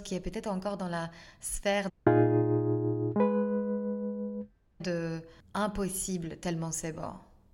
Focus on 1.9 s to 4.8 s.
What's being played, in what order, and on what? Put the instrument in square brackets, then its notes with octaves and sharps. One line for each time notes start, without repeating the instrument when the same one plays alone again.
[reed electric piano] A#2 D#4 F4 G#4
G#3 B4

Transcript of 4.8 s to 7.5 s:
de impossible tellement c'est bon.